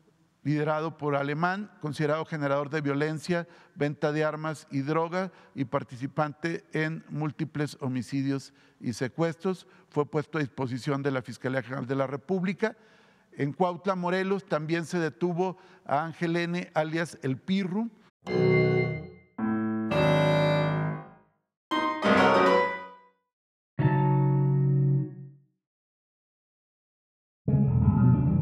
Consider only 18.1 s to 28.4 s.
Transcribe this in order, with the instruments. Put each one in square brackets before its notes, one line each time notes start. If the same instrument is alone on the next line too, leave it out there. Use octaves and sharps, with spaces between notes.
[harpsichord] B1 [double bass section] F2 D#3 [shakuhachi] F#4 [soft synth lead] C7
[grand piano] A2
[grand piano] G#1 F#3 E7 [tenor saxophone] D4
[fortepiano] D#4 C6
C2 G2 G3 D#5
A4 A#4 C#5 D#5 F#5
F#2 F#3 C#4 D#6
B4
[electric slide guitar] C#3 F#3 D#4 D#5 A5
[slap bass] C#3 G#3
E1 D3
D1 G2 G#3
B2 F3 F#3
F1 D2 C#3 D4
F#1 E3 G3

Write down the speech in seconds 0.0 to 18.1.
liderado por Alemán, considerado generador de violencia, venta de armas y droga y participante en múltiples homicidios y secuestros. Fue puesto a disposición de la Fiscalía General de la República. En Cuautla, Morelos, también se detuvo a Ángel N., alias El Pirru,